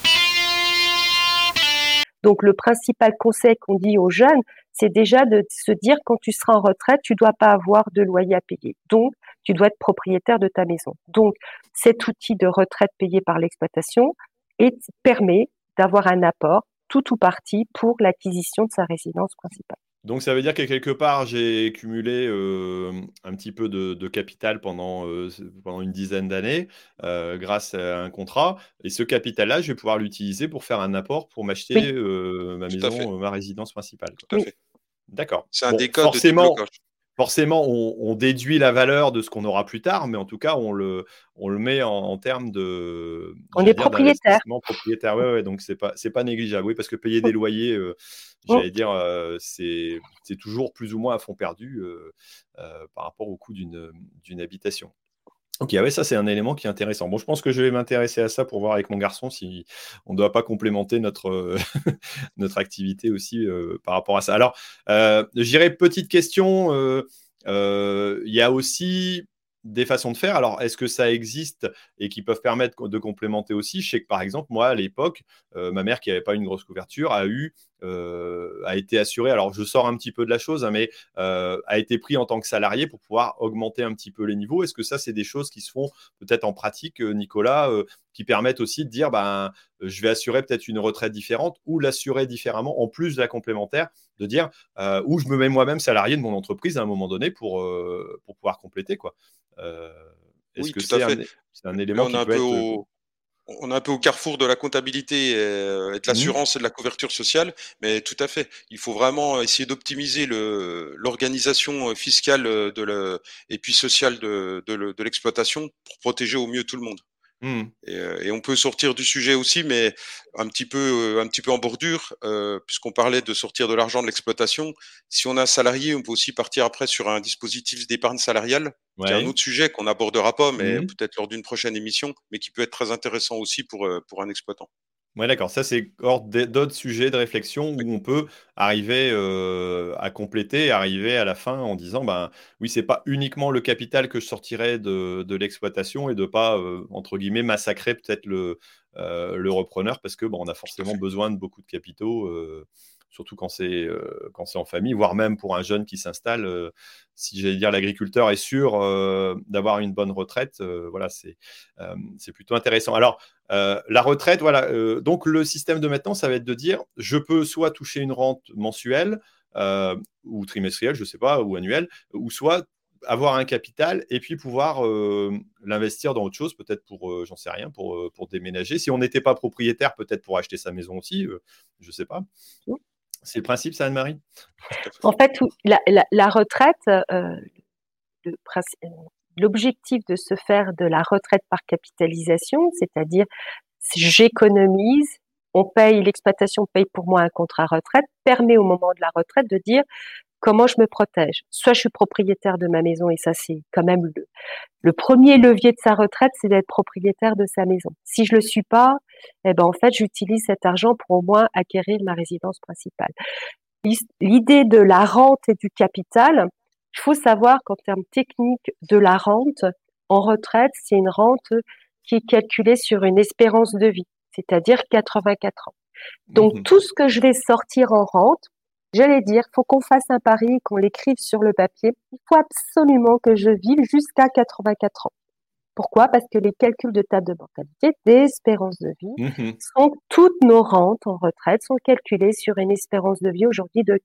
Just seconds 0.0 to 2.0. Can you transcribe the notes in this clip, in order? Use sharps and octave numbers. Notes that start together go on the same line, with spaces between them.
E4
F4
E4
D4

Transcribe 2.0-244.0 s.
Donc le principal conseil qu'on dit aux jeunes, c'est déjà de se dire quand tu seras en retraite, tu dois pas avoir de loyer à payer. Donc tu dois être propriétaire de ta maison. Donc cet outil de retraite payé par l'exploitation permet d'avoir un apport tout ou partie pour l'acquisition de sa résidence principale. Donc ça veut dire que quelque part, j'ai cumulé euh, un petit peu de, capital pendant, euh, pendant une dizaine d'années euh, grâce à un contrat. Et ce capital-là, je vais pouvoir l'utiliser pour faire un apport pour m'acheter ma maison, ma résidence principale. Tout à fait. D'accord. C'est un des forcément, forcément, on, déduit la valeur de ce qu'on aura plus tard, mais en tout cas, on le, on le met en, termes de. On est propriétaire. Propriétaire, ouais, ouais, donc c'est pas, c'est pas négligeable. Oui, parce que payer des loyers, euh, j'allais dire, euh, c'est, toujours plus ou moins à fond perdu euh, par rapport au coût d'une, d'une habitation. Ok, ouais, ça c'est un élément qui est intéressant. Bon, je pense que je vais m'intéresser à ça pour voir avec mon garçon si on ne doit pas complémenter notre, notre activité aussi euh, par rapport à ça. Alors, euh, j'irai petite question. Euh, euh, il y a aussi des façons de faire. Alors, est-ce que ça existe et qui peuvent permettre de complémenter aussi? Je sais que par exemple, moi, à l'époque, euh, ma mère qui n'avait pas une grosse couverture a eu, euh, a été assurée. Alors, je sors un petit peu de la chose, hein, mais euh, a été pris en tant que salarié pour pouvoir augmenter un petit peu les niveaux. Est-ce que ça, c'est des choses qui se font peut-être en pratique, Nicolas, qui permettent aussi de dire, ben, je vais assurer peut-être une retraite différente ou l'assurer différemment en plus de la complémentaire, de dire, ou je me mets moi-même salarié de mon entreprise à un moment donné pour, pour pouvoir compléter, quoi. Euh, est-ce que c'est un, élément on qui peut être... Au, on est un peu au carrefour de la comptabilité et, euh, de mmh l'assurance et de la couverture sociale, mais tout à fait. Il faut vraiment essayer d'optimiser l'organisation fiscale de le, et puis sociale de, de l'exploitation pour protéger au mieux tout le monde. Mmh. Euh, et, on peut sortir du sujet aussi, mais un petit peu, euh, un petit peu en bordure, euh, puisqu'on parlait de sortir de l'argent de l'exploitation. Si on a un salarié, on peut aussi partir après sur un dispositif d'épargne salariale, qui est un autre sujet qu'on n'abordera pas, mais mmh. peut-être lors d'une prochaine émission, mais qui peut être très intéressant aussi pour, pour un exploitant. Oui, d'accord. Ça, c'est hors d'autres sujets de réflexion où on peut arriver euh, à compléter, arriver à la fin en disant, ben oui, c'est pas uniquement le capital que je sortirais de, de l'exploitation et de pas, euh, entre guillemets, massacrer peut-être le, euh, le repreneur parce que bon, on a forcément besoin de beaucoup de capitaux surtout quand c'est euh, quand c'est en famille, voire même pour un jeune qui s'installe. Euh, si j'allais dire l'agriculteur est sûr euh, d'avoir une bonne retraite, voilà, c'est plutôt intéressant. Alors la retraite, voilà, donc le système de maintenant, ça va être de dire, je peux soit toucher une rente mensuelle ou trimestrielle, je sais pas, ou annuelle, ou soit avoir un capital et puis pouvoir l'investir dans autre chose, peut-être pour, j'en sais rien, pour, pour déménager. Si on n'était pas propriétaire, peut-être pour acheter sa maison aussi, je ne sais pas. C'est le principe, ça, Anne-Marie? En fait, la, retraite, euh, l'objectif de se faire de la retraite par capitalisation, c'est-à-dire j'économise, on paye, l'exploitation paye pour moi un contrat retraite, permet au moment de la retraite de dire comment je me protège. Soit je suis propriétaire de ma maison et ça c'est quand même le, le, premier levier de sa retraite, c'est d'être propriétaire de sa maison. Si je le suis pas, eh ben en fait j'utilise cet argent pour au moins acquérir ma résidence principale. L'idée de la rente et du capital, il faut savoir qu'en termes techniques de la rente en retraite, c'est une rente qui est calculée sur une espérance de vie, c'est-à-dire 84 ans. Donc mhm. tout ce que je vais sortir en rente, j'allais dire, faut qu'on fasse un pari, qu'on l'écrive sur le papier. Il faut absolument que je vive jusqu'à 84 ans. Pourquoi? Parce que les calculs de table de mortalité, d'espérance de vie, mhm. sont toutes nos rentes en retraite sont calculées sur une espérance de vie aujourd'hui de